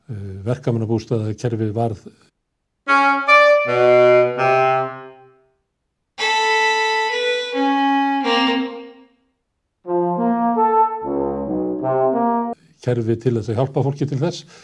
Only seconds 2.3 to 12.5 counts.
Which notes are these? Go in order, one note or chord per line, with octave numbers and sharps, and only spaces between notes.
C#4
D5
B2
C3
A4 B5
B4
C#4
A#3 C4
F3
A#3
A4
C#2
B1
C3
A#3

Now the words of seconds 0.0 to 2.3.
Verkamannabústaða kerfi varð